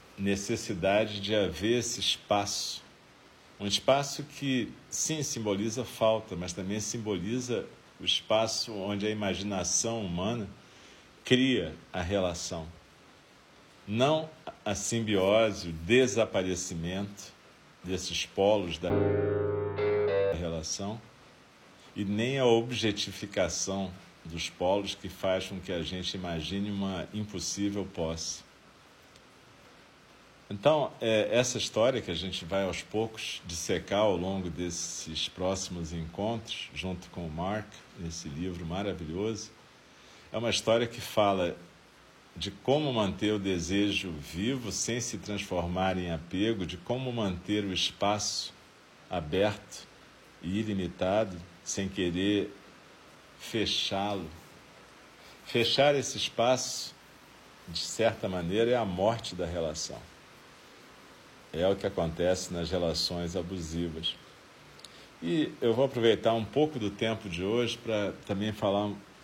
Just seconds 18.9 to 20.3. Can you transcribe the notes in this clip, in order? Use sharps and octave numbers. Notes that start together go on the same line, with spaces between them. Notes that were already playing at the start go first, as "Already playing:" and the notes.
Already playing: G2 D#3 G3 B3 G#4 C5
G#4 C5
B4 D5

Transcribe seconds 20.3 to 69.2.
relação e nem a objetificação dos polos que faz com que a gente imagine uma impossível posse. Então, é, essa história que a gente vai aos poucos dissecar ao longo desses próximos encontros, junto com o Mark, nesse livro maravilhoso, é uma história que fala de como manter o desejo vivo sem se transformar em apego, de como manter o espaço aberto e ilimitado sem querer fechá-lo. Fechar esse espaço, de certa maneira, é a morte da relação. É o que acontece nas relações abusivas. E eu vou aproveitar um pouco do tempo de hoje para também falar